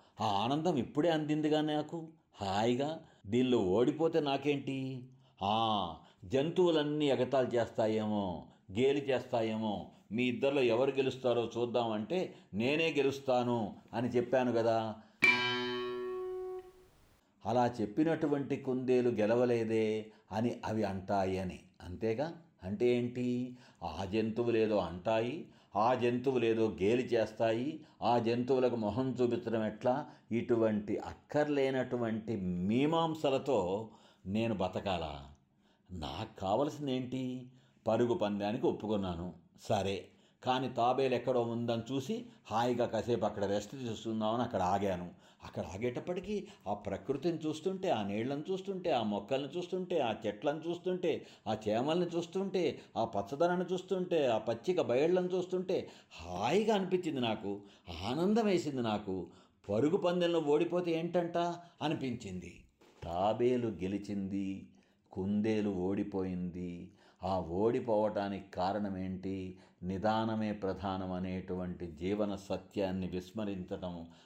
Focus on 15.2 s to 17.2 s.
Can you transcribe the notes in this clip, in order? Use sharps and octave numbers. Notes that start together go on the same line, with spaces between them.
F#4 B5 D7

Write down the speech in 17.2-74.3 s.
అలా చెప్పినటువంటి కుందేలు గెలవలేదే అని అవి అంటాయి అని అంతేగా? అంటే ఏంటి? ఆ జంతువులేదో అంటాయి ఆ జంతువులేదో గేలి చేస్తాయి ఆ జంతువులకు మొహం చూపించడం ఎట్లా? ఇటువంటి అక్కర్లేనటువంటి మీమాంసలతో నేను బతకాలా? నాకు కావలసింది ఏంటి పరుగు పందానికి ఒప్పుకున్నాను. సరే. కానీ తాబేలు ఎక్కడో ఉందని చూసి హాయిగా కాసేపు అక్కడ రెస్ట్ తీసుకుందామని అక్కడ ఆగాను. అక్కడ ఆగేటప్పటికీ ఆ ప్రకృతిని చూస్తుంటే ఆ నీళ్ళను చూస్తుంటే ఆ మొక్కల్ని చూస్తుంటే ఆ చెట్లను చూస్తుంటే ఆ చేమల్ని చూస్తుంటే ఆ పచ్చదనాన్ని చూస్తుంటే ఆ పచ్చిక బయళ్ళను చూస్తుంటే హాయిగా అనిపించింది నాకు. ఆనందం వేసింది నాకు. పరుగు పందెంలో ఓడిపోతే ఏంటంట? అనిపించింది. తాబేలు గెలిచింది. కుందేలు ఓడిపోయింది. ఆ ఓడిపోవటానికి కారణం ఏంటి నిదానమే ప్రధానం అనేటువంటి జీవన సత్యాన్ని విస్మరించటం